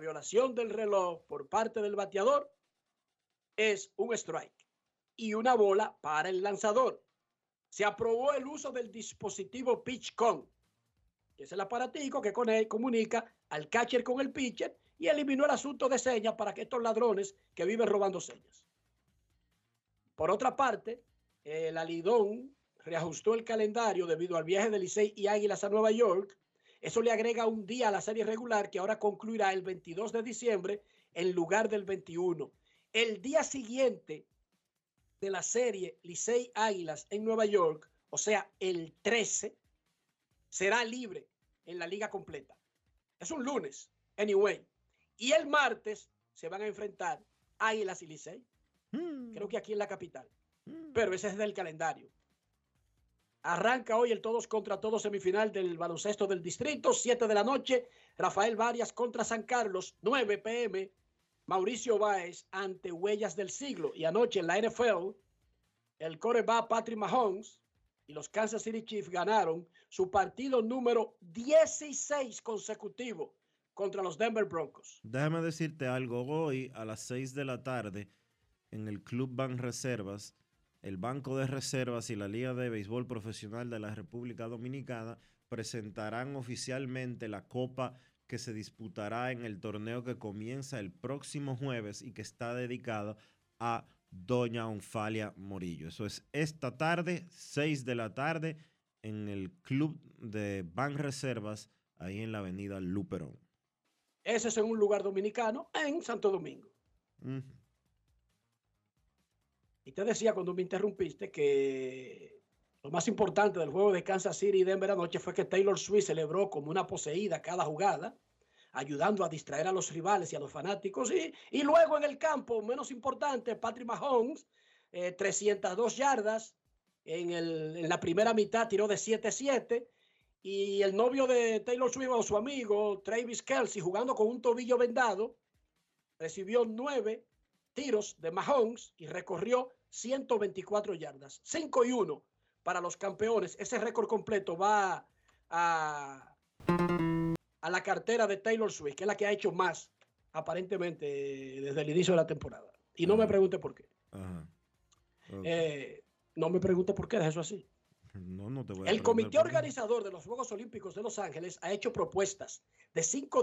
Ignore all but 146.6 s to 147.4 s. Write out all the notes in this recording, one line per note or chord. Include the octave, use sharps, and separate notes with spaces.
F3
F3
F3
E3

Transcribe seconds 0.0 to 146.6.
violación del reloj por parte del bateador es un strike y una bola para el lanzador. Se aprobó el uso del dispositivo PitchCon, que es el aparatico que con él comunica al catcher con el pitcher y eliminó el asunto de señas para que estos ladrones que viven robando señas. Por otra parte, el Alidón reajustó el calendario debido al viaje de Licey y Águilas a Nueva York. Eso le agrega un día a la serie regular que ahora concluirá el 22 de diciembre en lugar del 21. El día siguiente de la serie Licey Águilas en Nueva York, o sea, el 13, será libre en la liga completa. Es un lunes, anyway. Y el martes se van a enfrentar Águilas y Licey. Creo que aquí en la capital. Pero ese es del calendario. Arranca hoy el todos contra todos semifinal del baloncesto del distrito, 7 de la noche. Rafael Varias contra San Carlos, 9 pm. Mauricio Báez ante Huellas del Siglo. Y anoche en la NFL, el coreback Patrick Mahomes y los Kansas City Chiefs ganaron su partido número 16 consecutivo contra los Denver Broncos. Déjame decirte algo. Hoy a las 6 de la tarde en el Club Ban Reservas, el Banco de Reservas y la Liga de Béisbol Profesional de la República Dominicana presentarán oficialmente la copa que se disputará en el torneo que comienza el próximo jueves y que está dedicado a Doña Onfalia Morillo. Eso es esta tarde, 6 de la tarde, en el Club de Ban Reservas, ahí en la avenida Luperón. Ese es en un lugar dominicano en Santo Domingo. Y te decía cuando me interrumpiste que lo más importante del juego de Kansas City y Denver anoche fue que Taylor Swift celebró como una poseída cada jugada, ayudando a distraer a los rivales y a los fanáticos. Y, luego en el campo, menos importante, Patrick Mahomes, eh, 302 yardas. En, la primera mitad tiró de 7-7. Y el novio de Taylor Swift o su amigo Travis Kelsey, jugando con un tobillo vendado, recibió nueve tiros de Mahomes y recorrió 124 yardas. 5 y 1 para los campeones. Ese récord completo va a,